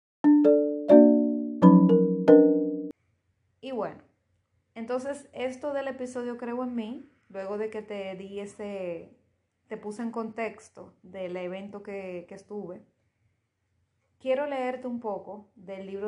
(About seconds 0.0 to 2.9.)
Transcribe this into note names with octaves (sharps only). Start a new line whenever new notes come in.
D4
A4 D5
A#3 D4 F#4 D5 E5
F3 F#3 C#4 D#4 B4 B5
A#4
C#4 D4 A#4 B4 D#5 G5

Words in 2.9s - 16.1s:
Y bueno, entonces esto del episodio Creo en mí, luego de que te di ese, te puse en contexto del evento que, que estuve, Quiero leerte un poco del libro